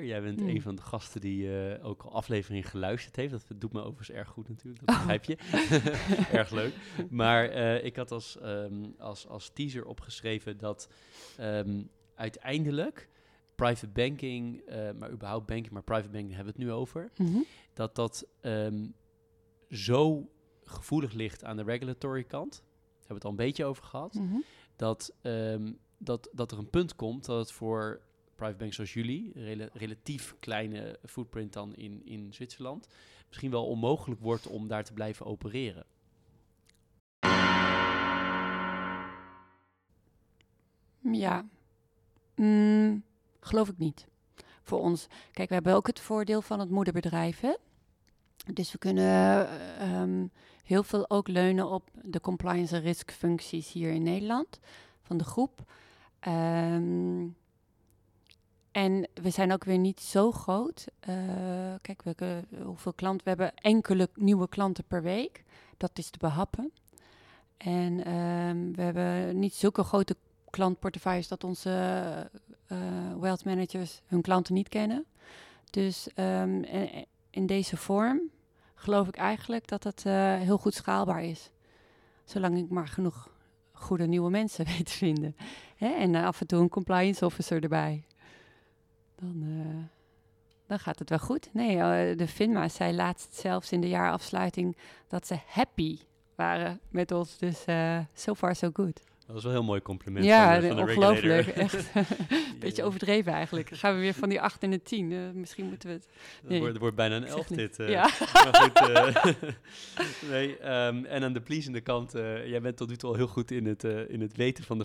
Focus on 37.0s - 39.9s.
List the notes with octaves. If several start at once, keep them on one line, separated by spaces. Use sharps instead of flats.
A#1 F#2